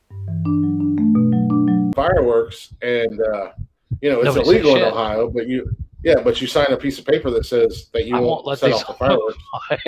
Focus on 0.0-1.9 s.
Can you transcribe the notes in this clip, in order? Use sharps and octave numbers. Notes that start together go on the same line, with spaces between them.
G2
E3
D4
F#3
D4
A3
B2
F#3
D4
F#3